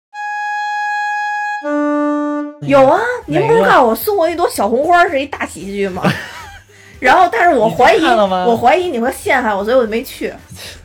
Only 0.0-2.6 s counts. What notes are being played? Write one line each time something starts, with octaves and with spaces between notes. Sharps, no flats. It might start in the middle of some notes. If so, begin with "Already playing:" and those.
G#5
D4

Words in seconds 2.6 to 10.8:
有啊，您不是告诉我送我一朵小红花是一大喜剧吗？然后，但是我怀疑，我怀疑你会陷害我，所以我就没去。